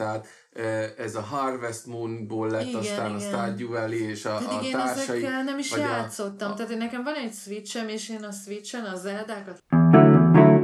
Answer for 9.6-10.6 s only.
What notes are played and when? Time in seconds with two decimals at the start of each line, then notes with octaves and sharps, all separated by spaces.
9.73 E2
9.93 D3 F#3 A3 E4
10.14 E2
10.34 D3 F#3 A3 E4